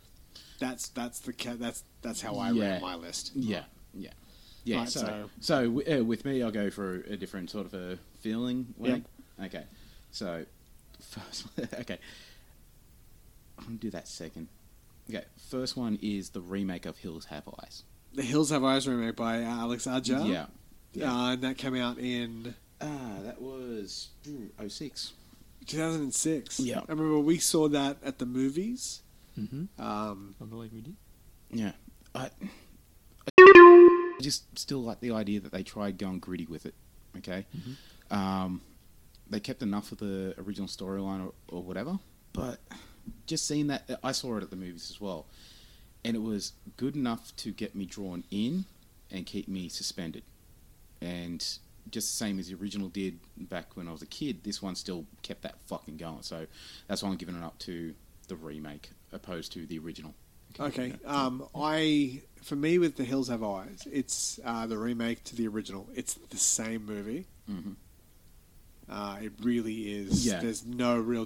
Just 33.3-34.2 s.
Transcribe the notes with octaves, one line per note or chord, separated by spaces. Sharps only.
F#4
G4
F4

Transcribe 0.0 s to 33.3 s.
That's that's the that's that's how I Yeah. rank my list. yeah, yeah, yeah. Right, so, so- so, uh, with me, I'll go for a different sort of a feeling. Way. Okay, so first, okay, I'm gonna do that second. Okay, first one is the remake of Hills Have Eyes. The Hills Have Eyes remake by Alex Aja. Yeah. Uh, and that came out in Ah, that was ooh, 06. 2006. Yeah. I remember we saw that at the movies. Mm-hmm. Um, I believe we did. Yeah, I, I